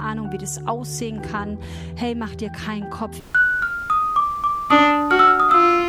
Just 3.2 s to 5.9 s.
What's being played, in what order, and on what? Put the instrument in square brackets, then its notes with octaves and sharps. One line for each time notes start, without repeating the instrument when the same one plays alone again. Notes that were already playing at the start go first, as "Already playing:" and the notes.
[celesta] F#6
F6
D#6
D6
D6
[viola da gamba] D4 [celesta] D#6
[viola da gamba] F#4 [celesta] F6
[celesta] E6
F6
D#6
[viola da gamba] F4 [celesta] E6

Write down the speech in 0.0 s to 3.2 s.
Ahnung, wie das aussehen kann. Hey, mach dir keinen Kopf.